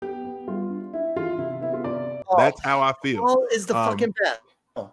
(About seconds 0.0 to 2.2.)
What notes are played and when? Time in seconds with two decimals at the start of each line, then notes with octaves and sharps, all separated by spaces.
0.02 B3 G4
0.24 B3
0.48 G3 F4
0.70 D4
0.93 D4 E4
1.16 E3 F4
1.38 C3 E4
1.61 B3 E4
1.73 F4
1.84 C3 D5